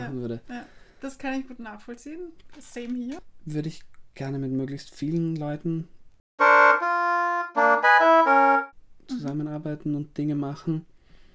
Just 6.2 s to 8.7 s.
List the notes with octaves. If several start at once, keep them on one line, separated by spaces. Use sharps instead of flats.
D4 A#4 C5 C#6
F4
A#3 D4
B4 D#5 G#5 B5
E4 E5
C#4 A#4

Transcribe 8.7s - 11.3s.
zusammenarbeiten und Dinge machen.